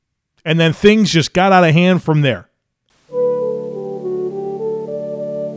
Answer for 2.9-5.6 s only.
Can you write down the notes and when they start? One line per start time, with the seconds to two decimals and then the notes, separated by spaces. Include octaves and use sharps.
3.11 D3 F#3 A3 B4
3.41 A4
3.70 G4
3.99 F#4
4.29 G4
4.58 A4
4.87 D5
5.17 D5